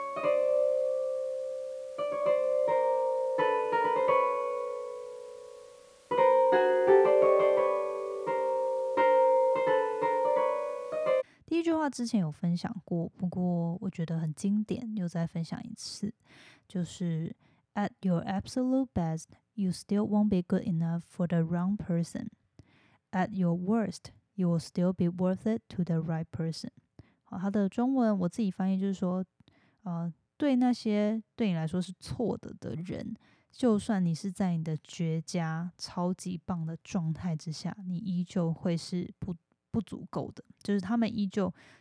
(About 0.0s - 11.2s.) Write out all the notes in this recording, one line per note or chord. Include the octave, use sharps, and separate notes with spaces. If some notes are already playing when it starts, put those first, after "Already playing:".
Already playing: C#5
D#5
C5 D5
D5
C#5
C5 D5
A#4 C5
A4 B4
A#4
B4
C5
B4 C#5
B4
A#4 C5
F#4 G#4
G4 A4
C5 D5
C#5 D#5
C5 D5
B4 C#5
A#4 C5
A#4 C5
C5
A4 B4
A#4 C5
D5
B4 C#5
D#5
C5 D5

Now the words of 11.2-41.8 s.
第一句话之前有分享过，不过我觉得很经典，又再分享一次，就是 At your absolute best, you still won't be good enough for the wrong person. At your worst, you will still be worth it to the right person. 好，它的中文我自己翻译就是说，呃。对那些对你来说是错的的人，就算你是在你的绝佳、超级棒的状态之下，你依旧会是不不足够的。就是他们依旧